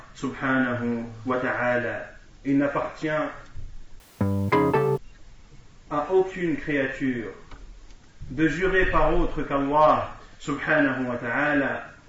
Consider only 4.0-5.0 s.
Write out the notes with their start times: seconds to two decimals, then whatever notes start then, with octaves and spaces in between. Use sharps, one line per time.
4.21 G2
4.52 F2 C#3 D#4 G#4 B5 C6
4.74 C2 C#3 G4 A4 A5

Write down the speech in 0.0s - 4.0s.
subhanahu wa ta'ala. Il n'appartient